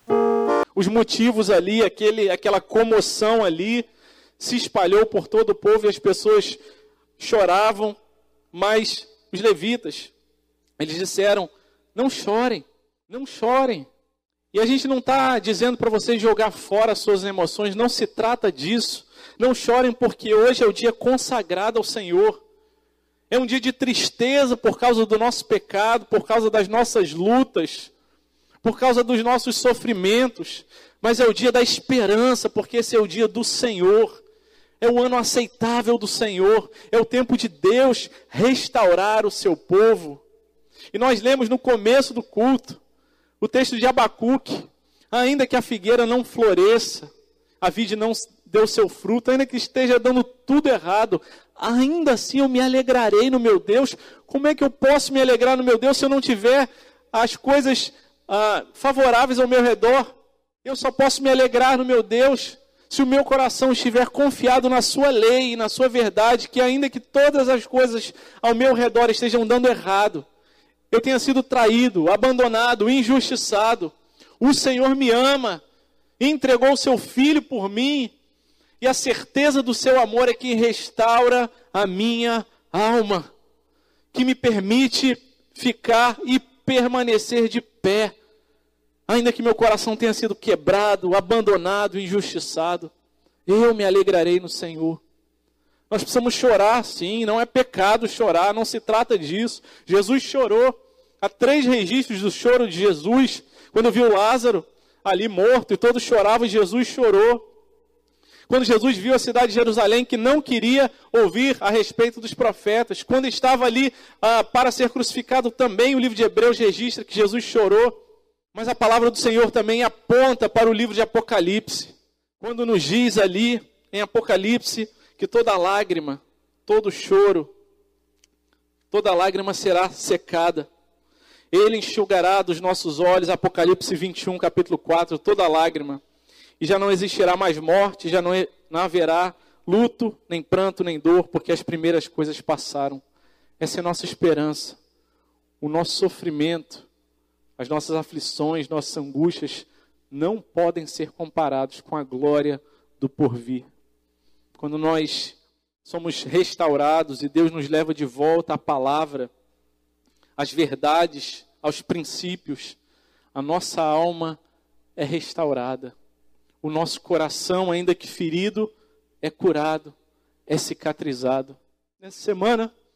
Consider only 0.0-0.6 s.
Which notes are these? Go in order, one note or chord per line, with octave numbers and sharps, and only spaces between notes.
A#3 G#4
D4 F4 A#4 D5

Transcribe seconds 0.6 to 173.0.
Os motivos ali, aquele, aquela comoção ali, se espalhou por todo o povo e as pessoas choravam, mas os levitas, eles disseram: não chorem, não chorem. E a gente não está dizendo para vocês jogar fora suas emoções, não se trata disso. Não chorem porque hoje é o dia consagrado ao Senhor. É um dia de tristeza por causa do nosso pecado, por causa das nossas lutas, por causa dos nossos sofrimentos. Mas é o dia da esperança, porque esse é o dia do Senhor. É o ano aceitável do Senhor. É o tempo de Deus restaurar o seu povo. E nós lemos no começo do culto o texto de Abacuque: ainda que a figueira não floresça, a vide não deu seu fruto, ainda que esteja dando tudo errado, ainda assim eu me alegrarei no meu Deus. Como é que eu posso me alegrar no meu Deus se eu não tiver as coisas ah, favoráveis ao meu redor? Eu só posso me alegrar no meu Deus se o meu coração estiver confiado na sua lei e na sua verdade, que ainda que todas as coisas ao meu redor estejam dando errado, eu tenha sido traído, abandonado, injustiçado. O Senhor me ama, entregou o seu filho por mim, e a certeza do seu amor é que restaura a minha alma, que me permite ficar e permanecer de pé, ainda que meu coração tenha sido quebrado, abandonado, injustiçado. Eu me alegrarei no Senhor. Nós precisamos chorar, sim, não é pecado chorar, não se trata disso. Jesus chorou. Há três registros do choro de Jesus. Quando viu Lázaro ali morto e todos choravam, Jesus chorou. Quando Jesus viu a cidade de Jerusalém que não queria ouvir a respeito dos profetas. Quando estava ali ah, para ser crucificado, também o livro de Hebreus registra que Jesus chorou. Mas a palavra do Senhor também aponta para o livro de Apocalipse. Quando nos diz ali em Apocalipse que toda lágrima, todo choro, toda lágrima será secada. Ele enxugará dos nossos olhos, Apocalipse 21, capítulo 4, toda lágrima. E já não existirá mais morte, já não, haverá luto, nem pranto, nem dor, porque as primeiras coisas passaram. Essa é a nossa esperança. O nosso sofrimento, as nossas aflições, nossas angústias não podem ser comparados com a glória do porvir. Quando nós somos restaurados e Deus nos leva de volta à palavra, às verdades, aos princípios, a nossa alma é restaurada. O nosso coração, ainda que ferido, é curado, é cicatrizado. Nessa semana,